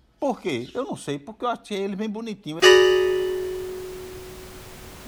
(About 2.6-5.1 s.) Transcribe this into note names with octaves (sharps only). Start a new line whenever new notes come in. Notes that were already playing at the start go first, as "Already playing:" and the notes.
F#4 G#4 D5 F#5 A#5 B5